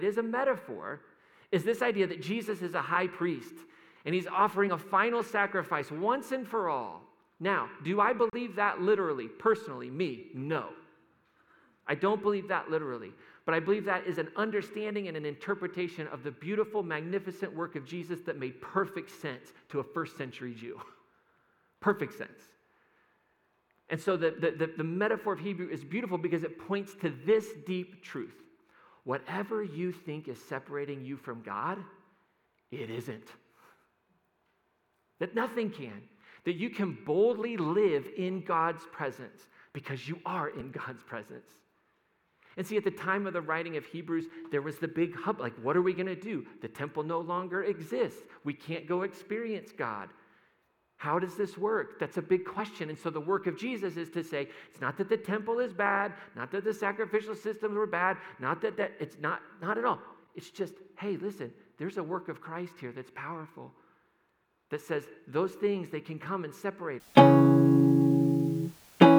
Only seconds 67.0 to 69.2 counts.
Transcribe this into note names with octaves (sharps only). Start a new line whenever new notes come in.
C#3 E3 C#4
E3 C#4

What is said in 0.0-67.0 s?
is a metaphor, is this idea that Jesus is a high priest and he's offering a final sacrifice once and for all. Now, do I believe that literally, personally, me? No. I don't believe that literally, but I believe that is an understanding and an interpretation of the beautiful, magnificent work of Jesus that made perfect sense to a first century Jew. perfect sense. And so the, the, the, the metaphor of Hebrew is beautiful because it points to this deep truth Whatever you think is separating you from God, it isn't. That nothing can. That you can boldly live in God's presence because you are in God's presence. And see, at the time of the writing of Hebrews, there was the big hub like, what are we going to do? The temple no longer exists. We can't go experience God. How does this work? That's a big question. And so the work of Jesus is to say, it's not that the temple is bad, not that the sacrificial systems were bad, not that, that it's not, not at all. It's just, hey, listen, there's a work of Christ here that's powerful that says those things, they can come and separate